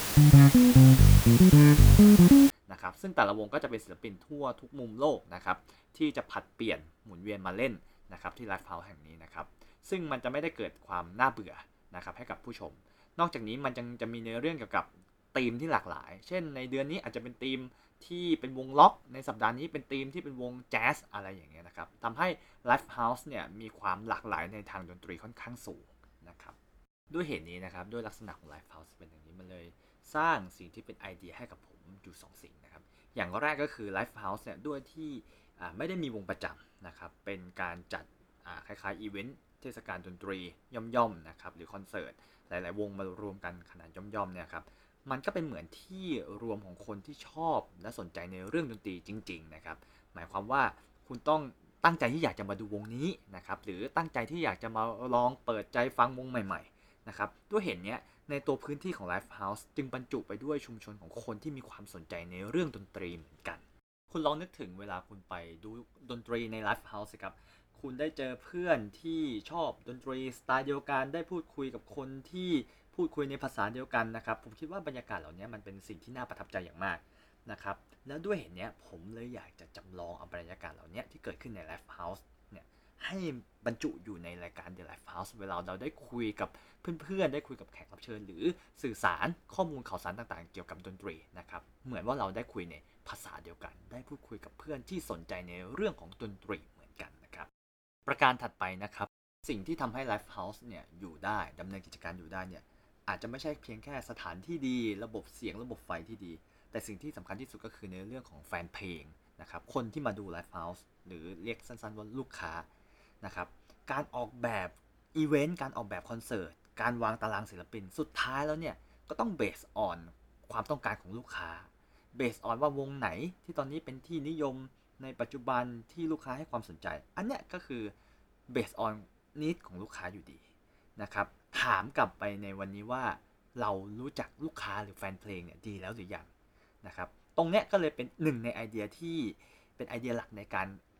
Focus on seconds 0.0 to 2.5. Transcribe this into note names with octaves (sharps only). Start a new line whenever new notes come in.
D3
C#3
B3
C3
G1
A#2
F#3
D3
G1
G#3
F3
C#4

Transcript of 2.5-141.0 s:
นะครับซึ่งแต่ละวงก็จะเป็นศิลปินทั่วทุกมุมโลกนะครับที่จะผัดเปลี่ยนหมุนเวียนมาเล่น นะครับที่ Live House แห่งนี้นะครับ ซึ่งมันจะไม่ได้เกิดความน่าเบื่อนะครับให้กับผู้ชมนอกจากนี้มันยังจะมีในเรื่องเกี่ยวกับธีมที่หลากหลาย เช่น ในเดือนนี้อาจจะเป็นธีมที่เป็นวงล็อก ในสัปดาห์นี้เป็นธีมที่เป็นวงแจ๊สอะไรอย่างเงี้ยนะครับทำให้ Live House เนี่ยมีความหลากหลายในทางดนตรีค่อนข้างสูง นะครับ ด้วยเหตุนี้นะครับด้วยลักษณะของ Live House เป็นอย่างนี้มันเลย สร้างสิ่งที่เป็นไอเดียให้กับผมอยู่สองสิ่งนะครับ อย่างแรกก็คือ Live House เนี่ยด้วยที่ ไม่ได้มีวงประจำนะครับเป็นการจัดอ่าคล้ายๆอีเวนต์เทศกาลดนตรีย่อมๆนะครับหรือคอนเสิร์ตหลายๆ วงมารวมกันขนาดย่อมๆเนี่ยครับมันก็เป็นเหมือนที่รวมของคนที่ชอบและสนใจในเรื่องดนตรีจริง ๆ นะครับหมายความว่าคุณต้องตั้งใจที่อยากจะมาดูวงนี้นะครับหรือตั้งใจที่อยากจะมาลองเปิดใจฟังวงใหม่ๆนะครับด้วยเห็นเนี้ย ในตัวพื้นที่ของ Live House จึงบรรจุไปด้วยชุมชนของคนที่มีความสนใจในเรื่องดนตรีเหมือนกัน คุณลองนึกถึงเวลาคุณไปดู ดนตรีใน Live House ครับ คุณได้เจอเพื่อนที่ชอบดนตรีสไตล์เดียวกันได้พูดคุยกับคนที่พูดคุยในภาษาเดียวกันนะครับ ผมคิดว่าบรรยากาศเหล่านี้มันเป็นสิ่งที่น่าประทับใจอย่างมาก นะครับ แล้วด้วยเห็นนี้ผมเลยอยากจะจำลองเอาบรรยากาศเหล่านี้ที่เกิดขึ้นใน Live House เนี่ยให้ บรรจุอยู่ในรายการ The Live House เวลาเราได้คุยกับ เพื่อนๆ ได้คุยกับแขกรับเชิญ หรือสื่อสารข้อมูลข่าวสารต่างๆ เกี่ยวกับดนตรีนะครับ เหมือนว่าเราได้คุยในภาษาเดียวกัน ได้พูดคุยกับเพื่อนที่สนใจในเรื่องของดนตรีเหมือนกันนะครับประการถัดไปนะครับ สิ่งที่ทำให้ Live House เนี่ยอยู่ได้ดำเนินกิจการอยู่ได้เนี่ย อาจจะไม่ใช่เพียงแค่สถานที่ดี ระบบเสียงระบบไฟที่ดีแต่สิ่งที่สำคัญที่สุดก็คือในเรื่องของแฟนเพลง นะครับคนที่มาดู Live House หรือเรียกสั้นๆว่าลูกค้า นะครับการออกแบบอีเวนต์การออกแบบคอนเสิร์ตการวางตารางศิลปินสุดท้ายแล้วเนี่ย ก็ต้อง based on ความต้องการของลูกค้า based on ว่าวงไหน ที่ตอนนี้เป็นที่นิยมในปัจจุบันที่ลูกค้าให้ความสนใจ อันเนี้ยก็คือ based on need ของลูกค้าอยู่ดี นะครับถามกลับไปในวันนี้ว่าเรารู้จักลูกค้าหรือแฟนเพลงเนี่ยดีแล้วหรือยังนะครับ ตรงเนี้ยก็เลยเป็นหนึ่งในไอเดียที่เป็นไอเดียหลักในการ